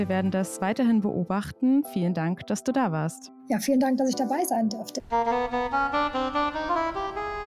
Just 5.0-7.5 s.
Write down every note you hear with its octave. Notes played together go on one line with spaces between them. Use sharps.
A#3
A#3
B3
B3
C#4
D4
C4
D4
D#4
F4
E4
G4
G#4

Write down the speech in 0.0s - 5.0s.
Wir werden das weiterhin beobachten. Vielen Dank, dass du da warst. Ja, vielen Dank, dass ich dabei sein durfte.